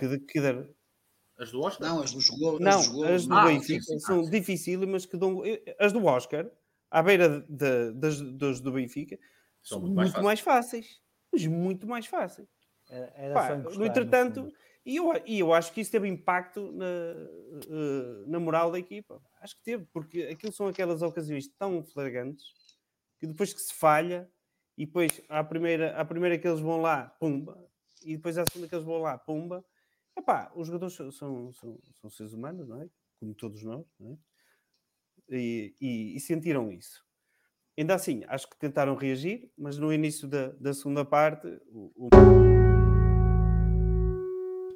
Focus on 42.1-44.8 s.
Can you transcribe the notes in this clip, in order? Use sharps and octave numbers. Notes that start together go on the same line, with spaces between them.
A1 E2 G3 G#3 C#4 F#4